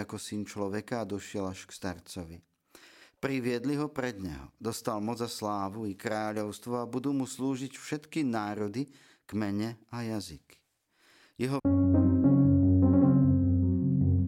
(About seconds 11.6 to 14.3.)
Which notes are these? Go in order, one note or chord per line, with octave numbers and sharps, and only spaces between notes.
F#2 C#4
F#2
C4 D#4
F#3
C#3 C#4
F#2
F#2
F#3 C4
C#4
C#3 C4
F#2
F#2
F#3
C#3
F#2